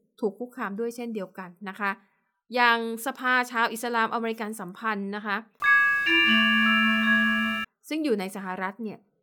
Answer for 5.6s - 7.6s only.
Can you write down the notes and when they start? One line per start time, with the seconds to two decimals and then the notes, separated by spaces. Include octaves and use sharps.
5.62 D6 G#6 C#7
6.06 E4 A6 D7 F7
6.26 A3 F7 F#7
6.63 E6 F7
7.03 G#6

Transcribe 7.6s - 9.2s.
ซึ่งอยู่ในสหรัฐเนี่ย